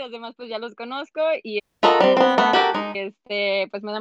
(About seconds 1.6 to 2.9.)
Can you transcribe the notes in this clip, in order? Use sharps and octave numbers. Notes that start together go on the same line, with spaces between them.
F4 F#4 A4 A#4 D#5
G3 C4
B3 C4
A3 B3
F#4 G4 A4 A#4
G#3 D#4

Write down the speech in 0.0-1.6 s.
los demás pues ya los conozco y